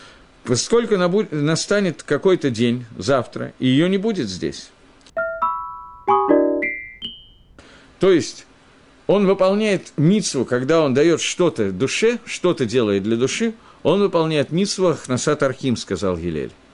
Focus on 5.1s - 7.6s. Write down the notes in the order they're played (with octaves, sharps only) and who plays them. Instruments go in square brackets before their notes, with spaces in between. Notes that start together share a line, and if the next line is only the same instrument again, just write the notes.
[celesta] E5 F6
B5 C#6 E6
G4 G#5 B5 C#6 D#6
D4 E4 F#4 A#4 D5 D#5
B6 C7 D7
F#7 G7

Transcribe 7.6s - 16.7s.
То есть, он выполняет мицву, когда он дает что-то душе, что-то делает для души, он выполняет мицву Ахнасат Архим, сказал Гилель